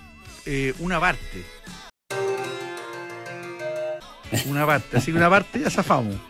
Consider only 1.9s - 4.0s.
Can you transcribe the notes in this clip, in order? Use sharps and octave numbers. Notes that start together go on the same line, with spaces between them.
A#2 G3 G4
F3
G4
C4 F4
F3
A#2
F3
A#2
F3
A#3
D#3
D#3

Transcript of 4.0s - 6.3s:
Una parte. Así que una parte ya zafamos.